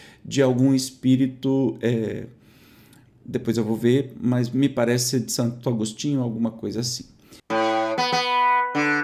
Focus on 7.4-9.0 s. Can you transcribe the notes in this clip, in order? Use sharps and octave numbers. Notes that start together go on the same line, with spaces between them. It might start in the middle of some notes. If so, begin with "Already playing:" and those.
A2
B3
B3
D3